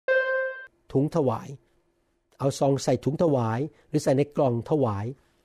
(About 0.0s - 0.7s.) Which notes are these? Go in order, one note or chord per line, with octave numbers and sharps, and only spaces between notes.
C5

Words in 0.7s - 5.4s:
ถุงถวายเอาซองใส่ถุงถวาย หรือใส่ในกล่องถวาย